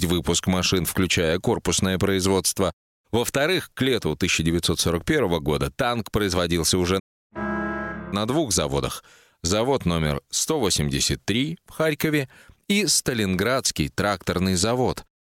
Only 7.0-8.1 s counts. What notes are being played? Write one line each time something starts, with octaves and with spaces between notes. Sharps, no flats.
C#2 A2 F3 G#3 E4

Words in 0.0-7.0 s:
выпуск машин, включая корпусное производство. Во-вторых, к лету 1941 года танк производился уже